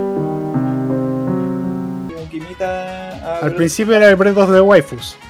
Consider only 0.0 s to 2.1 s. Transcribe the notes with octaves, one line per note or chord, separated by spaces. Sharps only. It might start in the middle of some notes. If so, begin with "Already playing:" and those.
Already playing: G3 B3
D#3
C3
C4
F#3
F#3